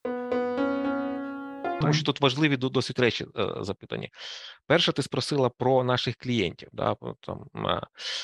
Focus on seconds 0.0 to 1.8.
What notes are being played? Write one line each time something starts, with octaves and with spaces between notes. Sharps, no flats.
B3
B3
C#4
C#4
F4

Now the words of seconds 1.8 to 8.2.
тому що тут важливі досить речі е, запитані. Перше, ти спросила про наших клієнтів. Да, там, е,